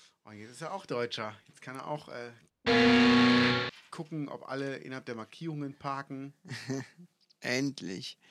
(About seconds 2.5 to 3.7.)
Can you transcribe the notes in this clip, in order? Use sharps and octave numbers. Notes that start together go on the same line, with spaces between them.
B2 A#3 B3 C#4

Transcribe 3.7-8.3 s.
gucken, ob alle innerhalb der Markierungen parken. Endlich.